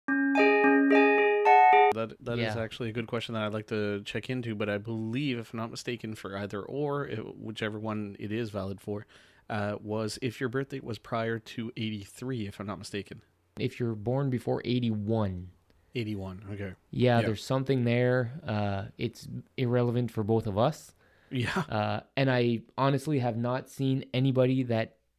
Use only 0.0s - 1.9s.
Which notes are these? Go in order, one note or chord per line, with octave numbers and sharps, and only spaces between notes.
C#4
G#4 D#5 G#5
C#4
G#4 D#5 G#5
G#4
D#5 F#5 A5
G#4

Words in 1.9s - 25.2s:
That that is Yeah. actually a good question that I'd like to check into, but I believe if I'm not mistaken for either or it, whichever one it is valid for uh, was if your birthday was prior to 83 if I'm not mistaken. If you're born before 81, 81. Okay. yeah, Yeah. there's something there. Uh, it's irrelevant for both of us. Yeah. Uh, and I honestly have not seen anybody that